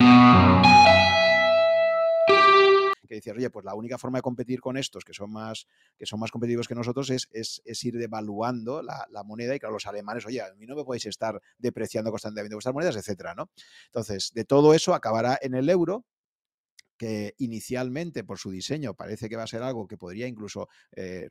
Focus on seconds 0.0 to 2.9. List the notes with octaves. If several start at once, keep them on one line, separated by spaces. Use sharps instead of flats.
B2
F#2
G#5
E5
G4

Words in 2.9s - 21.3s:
que decía, oye, pues la única forma de competir con estos que son más, que son más competitivos que nosotros es, es, ir devaluando la, moneda y claro, los alemanes, oye, a mí no me podéis estar depreciando constantemente vuestras monedas, etcétera, ¿no? Entonces, de todo eso acabará en el euro, que inicialmente por su diseño parece que va a ser algo que podría incluso, eh,